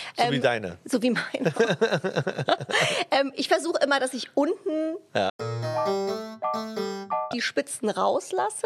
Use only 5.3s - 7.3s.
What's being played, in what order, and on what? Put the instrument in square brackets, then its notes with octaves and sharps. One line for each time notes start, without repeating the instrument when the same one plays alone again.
[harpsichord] A#2 [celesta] A4
[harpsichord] D#3
[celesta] D#5 F#5 A5 D6
[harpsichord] G3
[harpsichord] A3 [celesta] A4
[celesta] D#5 F#5 A5 D6
[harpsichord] A3
[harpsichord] G3 [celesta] A4
[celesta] D#5 F#5 A5 D6